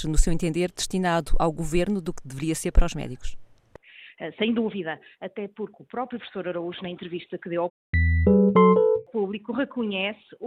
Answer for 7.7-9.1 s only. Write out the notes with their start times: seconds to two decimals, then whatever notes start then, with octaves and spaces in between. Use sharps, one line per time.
7.93 E2 B6
8.27 G3 G#4 B4
8.55 F#3 A4 C6
8.76 A4 B4